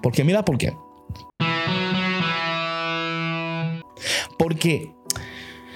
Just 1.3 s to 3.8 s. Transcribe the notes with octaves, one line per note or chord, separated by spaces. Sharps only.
E3
F#3
F#3
E3